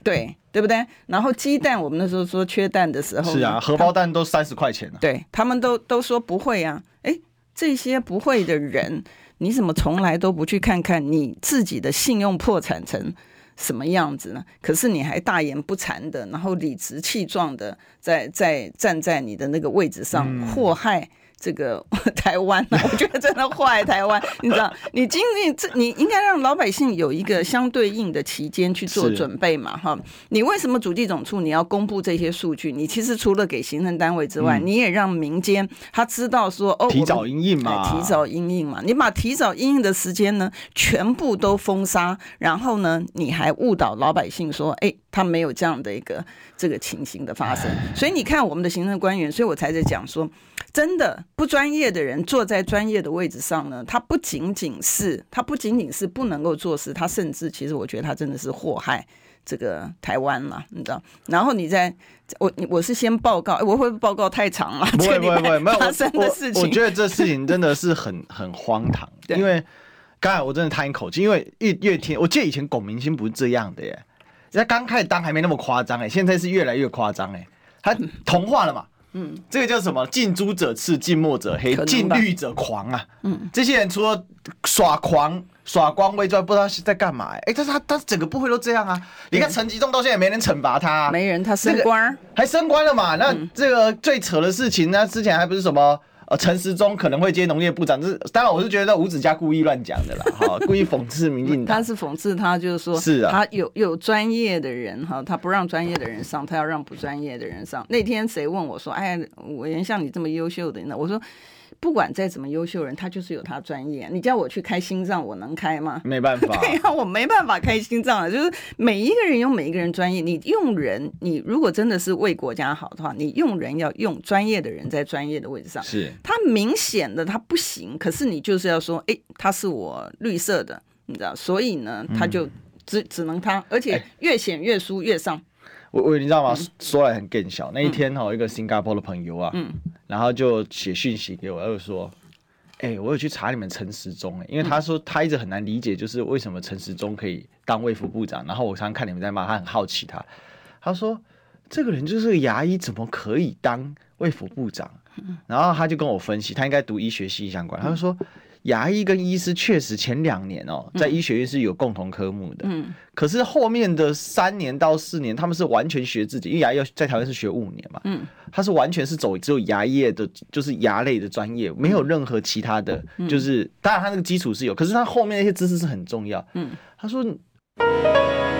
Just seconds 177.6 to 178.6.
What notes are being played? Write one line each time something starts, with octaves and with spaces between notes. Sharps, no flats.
E2 C#3 G#3 B3 E4 A#4
D#5
C#5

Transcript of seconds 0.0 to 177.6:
对。对不对？然后鸡蛋，我们那时候说缺蛋的时候，是啊，荷包蛋都三十块钱了。对，他们都都说不会啊。哎，这些不会的人，你怎么从来都不去看看你自己的信用破产成什么样子呢？可是你还大言不惭的，然后理直气壮的在在站在你的那个位置上祸害。嗯这个台湾呢、啊， 我觉得真的坏台湾，你知道？你经历这，你应该让老百姓有一个相对应的期间去做准备嘛，哈。你为什么主计总处你要公布这些数据？你其实除了给行政单位之外，嗯、你也让民间他知道说，哦，提早应应嘛，提早应应嘛。你把提早应应的时间呢，全部都封杀，然后呢，你还误导老百姓说，哎，他没有这样的一个这个情形的发生。所以你看我们的行政官员，所以我才在讲说，真的。不专业的人坐在专业的位置上呢，他不仅仅是他不仅仅是不能够做事，他甚至其实我觉得他真的是祸害这个台湾嘛，你知道？然后你在我我是先报告，我会不会报告太长了？不会不会不会，没有发生 的事情我。我觉得这事情真的是很很荒唐， 因为刚才我真的叹一口气，因为越越听，我记得以前龚明星不是这样的耶，人家刚开始当还没那么夸张哎，现在是越来越夸张哎，他同化了嘛。嗯，这个叫什么？近朱者赤，近墨者黑，近绿者狂啊！嗯，这些人除了耍狂、耍光威之外，不知道是在干嘛、欸？哎，但是他他整个部会都这样啊！你看陈吉仲到现在也没人惩罚他、啊，没人，他升官、这个、还升官了嘛？那这个最扯的事情，那之前还不是什么？呃，陈时中可能会接农业部长，这是当然，我是觉得吴子嘉故意乱讲的啦，哈，故意讽刺民进党。他是讽刺他，就是说，是啊，他有有专业的人哈，他不让专业的人上，他要让不专业的人上。那天谁问我说：“哎，我原像你这么优秀的呢？”我说。不管再怎么优秀人，他就是有他专业。你叫我去开心脏，我能开吗？没办法。对呀，我没办法开心脏。就是每一个人有每一个人专业。你用人，你如果真的是为国家好的话，你用人要用专业的人在专业的位置上。是。他明显的他不行，可是你就是要说，哎，他是我绿色的，你知道，所以呢，他就只、嗯、只能他，而且越显越输越上。我我你知道吗？嗯、说来很更小。那一天哈，一个新加坡的朋友啊，嗯、然后就写讯息给我，他就说：“哎、欸，我有去查你们陈时中哎，因为他说他一直很难理解，就是为什么陈时中可以当卫福部长。然后我常常看你们在骂他，很好奇他。他说这个人就是个牙医，怎么可以当卫福部长？然后他就跟我分析，他应该读医学系相关。他就说。”牙医跟医师确实前两年哦，在医学院是有共同科目的，嗯，可是后面的三年到四年，他们是完全学自己，因为牙医要在台湾是学五年嘛，嗯，他是完全是走只有牙业的，就是牙类的专业，没有任何其他的，就是当然他那个基础是有，可是他后面那些知识是很重要，嗯，他说